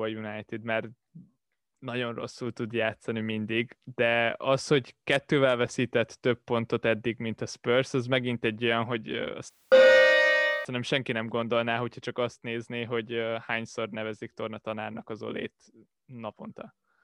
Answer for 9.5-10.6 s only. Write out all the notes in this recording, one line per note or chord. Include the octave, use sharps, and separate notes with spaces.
D#4 C5 D5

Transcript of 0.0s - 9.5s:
a United, mert nagyon rosszul tud játszani mindig, de az, hogy kettővel veszített több pontot eddig, mint a Spurs, az megint egy olyan, hogy azt